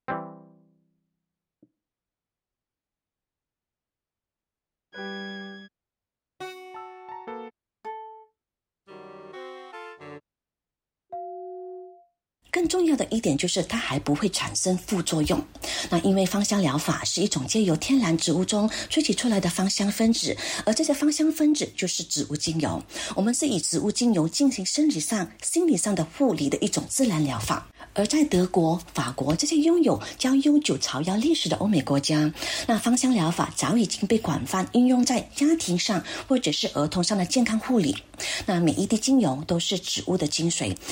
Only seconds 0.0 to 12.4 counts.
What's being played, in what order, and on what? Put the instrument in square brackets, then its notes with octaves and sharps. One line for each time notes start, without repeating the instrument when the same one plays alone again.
[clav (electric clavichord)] E3 G3 C4
[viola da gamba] G3 [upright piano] G4 B4 [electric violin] G#6
[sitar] F#4
[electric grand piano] A5 E6
A5 A#5
A#3 A4 B4
[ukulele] A4
[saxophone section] F#2 D#3 F#3 G3
C4 F#4
F4 A4
F#2 D3
[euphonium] F#4 [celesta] F5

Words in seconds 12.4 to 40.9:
更重要的一点就是它还不会产生副作用。那因为芳香疗法是一种借由天然植物中萃取。出来的芳香分子，而这些芳香分子就是植物精油。我们是以植物精油进行生理上、心理上的护理的一种自然疗法。而在德国、法国这些拥有较悠久草药历史的欧美国家，那芳香疗法早已经被广泛应用在家庭上或者是儿童上的健康护理。那每一滴精油都是植物的精髓，